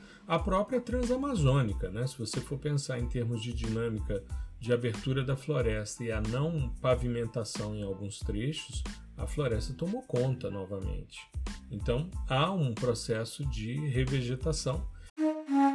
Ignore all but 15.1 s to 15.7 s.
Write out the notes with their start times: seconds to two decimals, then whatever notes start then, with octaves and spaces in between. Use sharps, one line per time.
15.18 D#4
15.48 C#4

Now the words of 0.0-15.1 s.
A própria Transamazônica, né? se você for pensar em termos de dinâmica de abertura da floresta e a não pavimentação em alguns trechos, a floresta tomou conta novamente. Então há um processo de revegetação